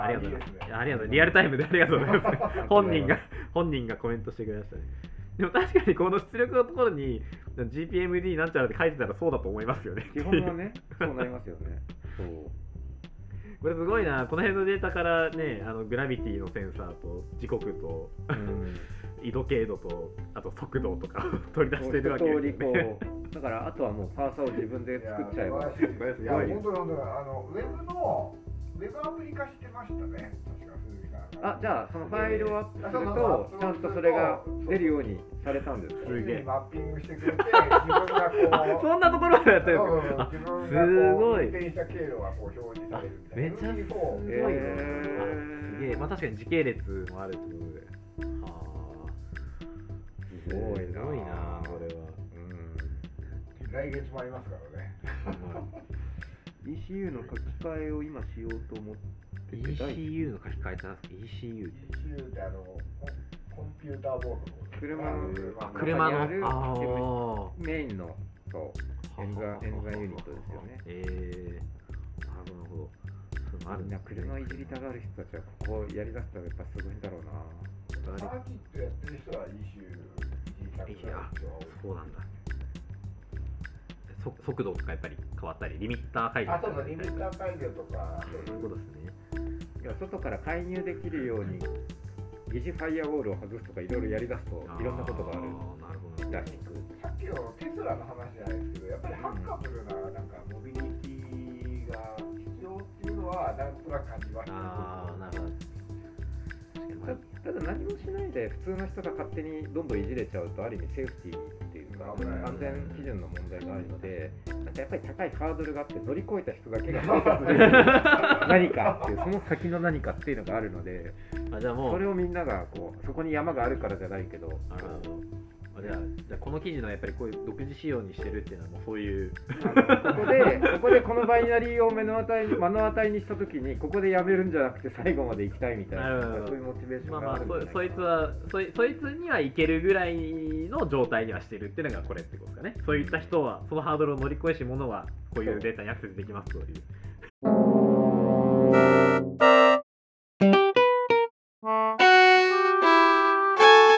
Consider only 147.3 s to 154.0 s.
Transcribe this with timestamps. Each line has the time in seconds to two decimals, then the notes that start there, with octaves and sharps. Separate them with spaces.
147.45 F#2 C3 G#3 A3
148.72 D4 A#4 E5
149.41 C4 A#4 D5 E5 A#5
150.42 G3
150.53 G4
150.76 B4
151.10 A#4
151.65 A3
151.99 F#4 F#5
152.51 G4
152.82 E4
153.56 F#4 A4 G#5